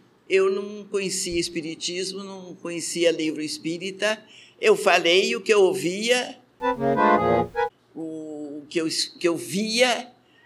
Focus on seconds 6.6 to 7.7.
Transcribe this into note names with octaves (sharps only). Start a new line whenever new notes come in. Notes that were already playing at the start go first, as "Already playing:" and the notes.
C4 B4 A5
C#3 A#3
G#3 A3 D4 F4 B4 C5
E2 A#2 F3 G#4
A#4 B4 G#5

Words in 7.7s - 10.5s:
o que eu, que eu via